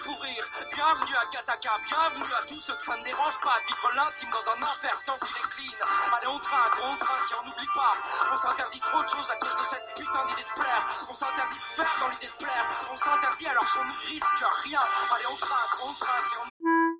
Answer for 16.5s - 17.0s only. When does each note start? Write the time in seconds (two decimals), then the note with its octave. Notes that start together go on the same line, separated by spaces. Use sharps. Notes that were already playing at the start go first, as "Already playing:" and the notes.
16.63 E4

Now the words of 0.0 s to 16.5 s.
pour rire. Bienvenue à Gataka, bienvenue à tous ceux que ça ne dérange pas de vivre l'intime dans un enfer tant qu'il est clean. Allez, on train, on train, qui en oublie pas. On s'interdit trop de choses à cause de cette putain d'idée de plaire. On s'interdit de faire dans l'idée de plaire. On s'interdit alors qu'on n'y risque rien. Allez, on train, on train, qui en